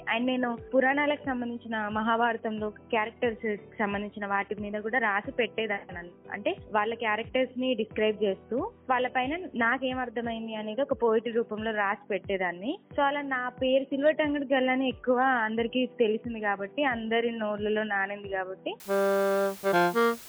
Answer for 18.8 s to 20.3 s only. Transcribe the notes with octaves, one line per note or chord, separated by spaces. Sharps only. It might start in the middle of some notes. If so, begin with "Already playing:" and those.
G3
G3
F3
A#3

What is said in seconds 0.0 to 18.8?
అండ్ నేను పురాణాలకు సంబంధించిన మహాభారతంలో క్యారెక్టర్స్ సంబంధించిన వాటి మీద కూడా రాసి పెట్టేదాన్ని అంటే వాళ్ళ క్యారెక్టర్స్ని డిస్క్రైబ్ చేస్తూ వాళ్ళ పైన నాకేం అర్థమైంది అనేది ఒక పోయిటరీ రూపంలో రాసి పెట్టేదాన్ని. సో అలా నా పేరు సిల్వర్ టంగడ్ అని ఎక్కువ అందరికి తెలిసింది కాబట్టి అందరి నోర్లలో నానింది కాబట్టి